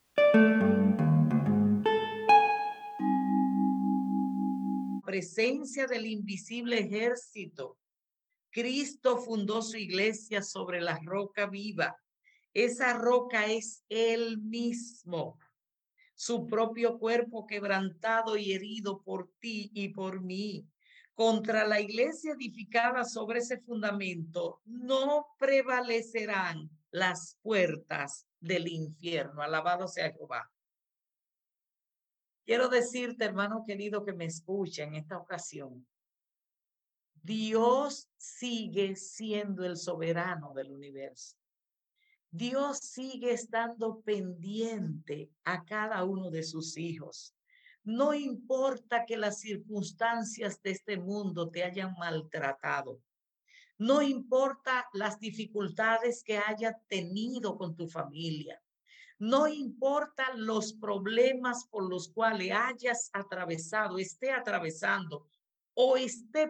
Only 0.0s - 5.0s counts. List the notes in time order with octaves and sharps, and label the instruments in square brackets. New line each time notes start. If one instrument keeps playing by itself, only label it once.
[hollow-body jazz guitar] D5
A3
G2
D#2
D2
G#2
A4
G#5
[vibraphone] G3 C4 D#4 G#5